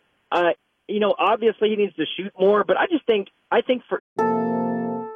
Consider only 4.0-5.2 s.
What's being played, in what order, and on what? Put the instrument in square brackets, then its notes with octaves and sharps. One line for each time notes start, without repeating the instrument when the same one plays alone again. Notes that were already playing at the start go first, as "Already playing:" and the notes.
[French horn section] C3 F3 A#3 [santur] A4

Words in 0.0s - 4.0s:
Uh, you know, obviously he needs to shoot more, but I just think I think for